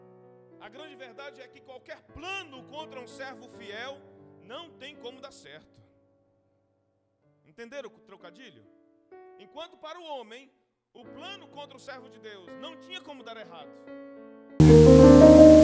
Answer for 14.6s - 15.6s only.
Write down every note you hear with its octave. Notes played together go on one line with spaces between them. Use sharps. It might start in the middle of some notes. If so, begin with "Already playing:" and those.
Already playing: D#2 D#3
A#3
C4
C4
D4
D#4
D#4